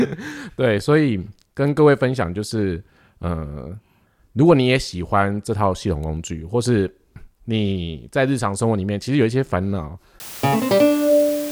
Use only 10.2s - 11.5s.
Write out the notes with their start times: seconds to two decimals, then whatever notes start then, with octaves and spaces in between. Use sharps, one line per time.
10.43 C#3
10.52 A3
10.62 C4
10.71 G3
10.80 D4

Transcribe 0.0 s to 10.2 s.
对，所以跟各位分享就是，呃，如果你也喜欢这套系统工具，或是你在日常生活里面其实有一些烦恼，